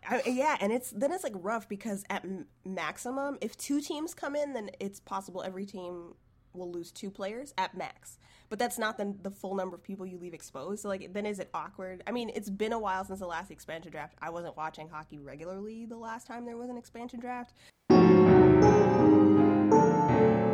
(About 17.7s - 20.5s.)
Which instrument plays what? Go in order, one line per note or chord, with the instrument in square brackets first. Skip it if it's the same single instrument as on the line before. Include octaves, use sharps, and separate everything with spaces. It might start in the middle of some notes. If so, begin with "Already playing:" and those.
[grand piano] G#2 F3 A3 C#4 [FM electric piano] F#4
[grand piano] E2 C3 D#3 F#3
[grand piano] A#2 G3 C4 [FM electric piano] G#4
[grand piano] G#2 D#3 G3
D#3 G#3 C4 F4
[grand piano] D3 F3 A#3 D4 [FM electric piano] A4
[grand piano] A#2 F#3 A3 C4